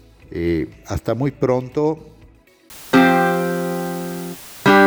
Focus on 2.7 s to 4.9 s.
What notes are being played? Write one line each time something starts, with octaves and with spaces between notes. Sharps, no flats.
F3 C4 G4
G3 D4 G4